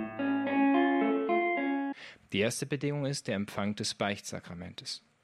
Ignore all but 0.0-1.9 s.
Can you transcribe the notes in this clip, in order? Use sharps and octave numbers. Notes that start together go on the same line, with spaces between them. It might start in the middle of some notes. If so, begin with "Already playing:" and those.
Already playing: A2
C#4
C#4
F4
A3
F4
C#4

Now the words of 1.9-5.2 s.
Die erste Bedingung ist der Empfang des Beichtsakramentes